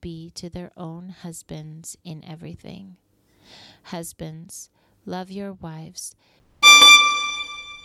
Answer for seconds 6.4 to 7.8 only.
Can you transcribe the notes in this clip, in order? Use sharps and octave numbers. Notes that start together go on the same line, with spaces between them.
D6